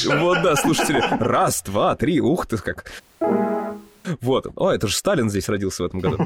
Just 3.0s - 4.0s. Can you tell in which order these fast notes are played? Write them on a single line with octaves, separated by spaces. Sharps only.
E4 G#4 A#3 G3 G#3